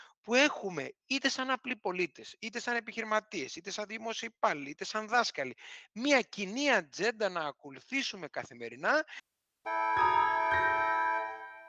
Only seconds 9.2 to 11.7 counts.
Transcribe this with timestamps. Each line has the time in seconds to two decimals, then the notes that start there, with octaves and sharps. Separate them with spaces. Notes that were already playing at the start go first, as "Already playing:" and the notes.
9.66 E4 A4 G5
9.97 A#5 D#6 G#6
10.51 G6 A#6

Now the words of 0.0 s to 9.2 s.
που έχουμε είτε σαν απλοί πολίτες, είτε σαν επιχειρηματίες, είτε σαν δημόσιοι υπάλληλοι, είτε σαν δάσκαλοι, μία κοινή ατζέντα να ακολουθήσουμε καθημερινά